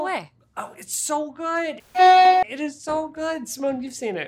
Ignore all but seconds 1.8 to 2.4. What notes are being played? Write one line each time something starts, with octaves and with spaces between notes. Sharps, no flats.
F#4